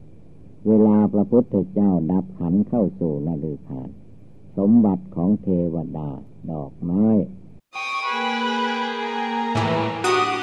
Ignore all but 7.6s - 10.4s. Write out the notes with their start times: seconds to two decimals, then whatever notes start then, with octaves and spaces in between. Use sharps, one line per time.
7.75 C#5 G5 C#6 D#6
8.05 A#3 G#4 B4
9.03 A#5
9.55 D#2 A2 E3 G3
10.04 D4 F#4 G4 D#6